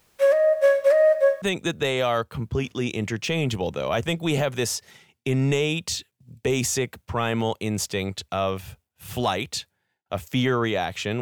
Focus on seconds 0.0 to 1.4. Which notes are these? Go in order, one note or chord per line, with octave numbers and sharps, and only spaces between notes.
C#5
D#5
C#5
C#5
D#5
C#5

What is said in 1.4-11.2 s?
think that they are completely interchangeable, though. I think we have this innate, basic, primal instinct of flight, a fear reaction